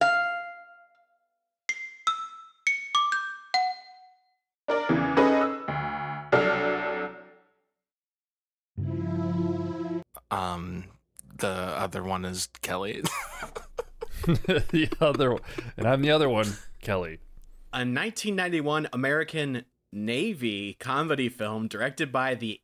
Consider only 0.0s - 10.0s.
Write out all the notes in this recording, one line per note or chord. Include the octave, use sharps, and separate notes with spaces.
F5
C7
E6
C#7
D6
G6
F#5
D4 A#4 D5
E2 C#3 E3
C#4 D#4 G#4 A4 B4 D#5
E6
D2
C2 F#3 D4 A4 F6
G2 C#3 F3 E4